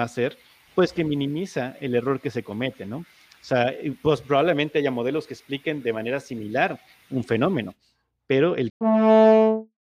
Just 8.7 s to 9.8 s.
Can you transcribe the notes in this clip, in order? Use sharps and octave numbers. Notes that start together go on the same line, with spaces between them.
A3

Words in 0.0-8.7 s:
a ser, pues, que minimiza el error que se comete, ¿no? Sea, pues probablemente haya modelos que expliquen de manera similar un fenómeno, pero el